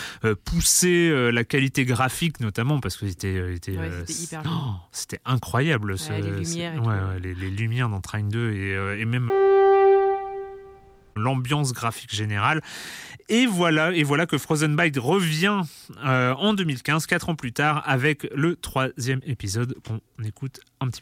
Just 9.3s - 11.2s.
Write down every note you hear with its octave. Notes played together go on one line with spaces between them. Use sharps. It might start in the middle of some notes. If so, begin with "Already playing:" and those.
Already playing: G4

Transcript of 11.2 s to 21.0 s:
l'ambiance graphique générale. Et voilà, et voilà que Frozen Byte revient euh, en 2015, quatre ans plus tard, avec le troisième épisode qu'on écoute un petit